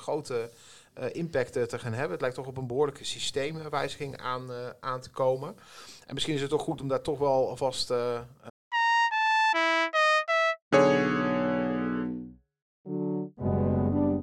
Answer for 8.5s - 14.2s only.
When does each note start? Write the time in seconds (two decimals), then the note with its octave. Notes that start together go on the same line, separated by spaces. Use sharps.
8.73 A#5
9.12 A5
9.54 E4
9.94 D#5
10.29 E5
10.72 B1 D3 G#4 C#5
12.87 D3 F#3
13.40 F#1 B2 G3 G#3 B3
13.91 G3 D4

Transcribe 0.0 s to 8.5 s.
grote impact te gaan hebben. Het lijkt toch op een behoorlijke systeemwijziging aan, uh, aan te komen. En misschien is het toch goed om daar toch wel alvast uh,